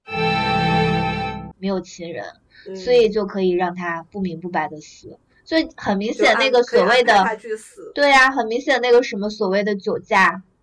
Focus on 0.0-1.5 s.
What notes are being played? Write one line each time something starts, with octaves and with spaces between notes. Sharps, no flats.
C2 G#2 E3 A4 G5 E6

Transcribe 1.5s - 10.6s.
没有亲人，所以就可以让他不明不白的死。所以很明显，那个所谓的对呀，很明显那个什么所谓的酒驾，